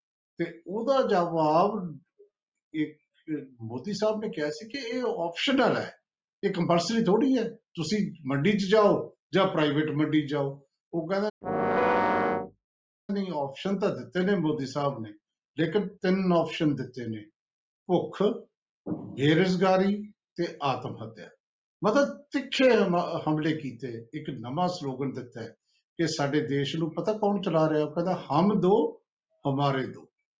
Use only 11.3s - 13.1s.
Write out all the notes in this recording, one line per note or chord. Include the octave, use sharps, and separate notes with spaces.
G#1 G2 D#3 F#3 A#3
B4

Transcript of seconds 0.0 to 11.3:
ਤੇ ਉਹਦਾ ਜਵਾਬ ਇੱਕ ਮੋਦੀ ਸਾਹਿਬ ਨੇ ਕਿਹਾ ਸੀ ਕਿ ਇਹ ਆਪਸ਼ਨਲ ਹੈ। ਇਹ ਕੰਪਲਸਰੀ ਥੋੜੀ ਹੈ। ਤੁਸੀਂ ਮੰਡੀ 'ਚ ਜਾਓ ਜਾਂ ਪ੍ਰਾਈਵੇਟ ਮੰਡੀ 'ਚ ਜਾਓ। ਉਹ ਕਹਿੰਦਾ